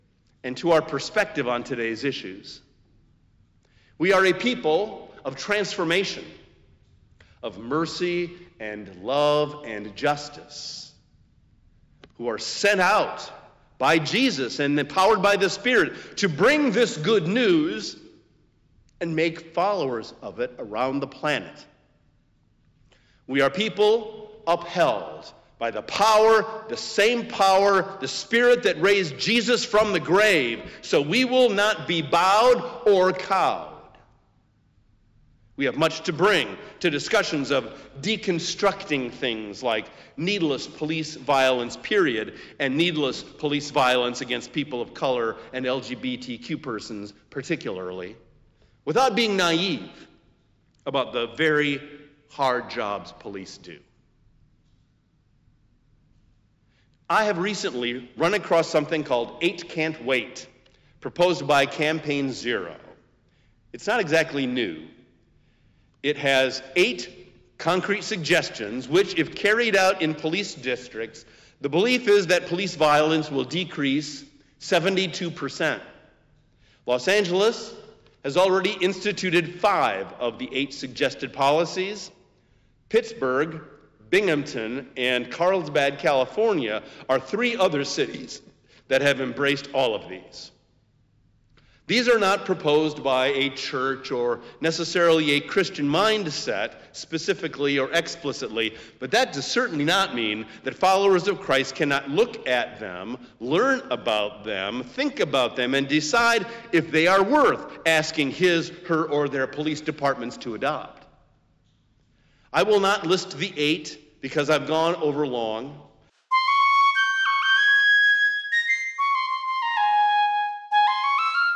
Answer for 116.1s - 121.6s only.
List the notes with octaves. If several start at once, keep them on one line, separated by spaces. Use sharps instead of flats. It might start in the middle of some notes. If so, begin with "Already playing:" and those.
C6
C#6
G6
C#6
G6
G#6
A#6
C7
C#6
C6
C6
C6
A#5
G#5
G#5
C6
C#6
E6
F6